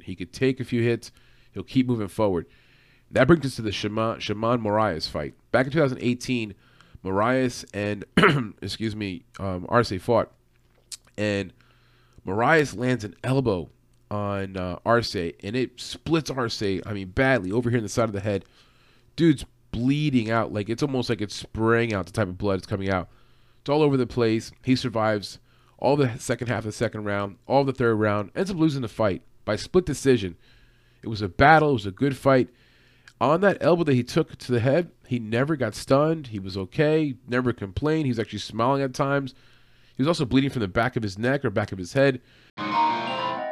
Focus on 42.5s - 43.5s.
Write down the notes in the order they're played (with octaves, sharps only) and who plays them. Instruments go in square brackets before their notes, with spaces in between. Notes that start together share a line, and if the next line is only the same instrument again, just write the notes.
[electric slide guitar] G#2 F#3 [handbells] C6 D#6 C#7
[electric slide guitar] A#3 D#4 B4 [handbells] D5 F5 C#6 [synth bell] A#5 C6
[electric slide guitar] F2 E4 G5 [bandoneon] A#2
[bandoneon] C4 [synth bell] F7
[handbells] E5 A6 [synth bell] B5
[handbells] D#5 F#5 G5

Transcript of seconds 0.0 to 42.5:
He could take a few hits. He'll keep moving forward. That brings us to the Sheymon, Sheymon Moraes fight. Back in 2018, Moraes and, excuse me, um, Arce fought. And Moraes lands an elbow on uh, Arce, and it splits Arce, I mean, badly, over here in the side of the head. Dude's bleeding out. Like it's almost like it's spraying out the type of blood that's coming out. It's all over the place. He survives all the second half of the second round, all the third round, ends up losing the fight by split decision. It was a battle, it was a good fight. On that elbow that he took to the head, he never got stunned. He was okay, never complained. He was actually smiling at times. He was also bleeding from the back of his neck or back of his head.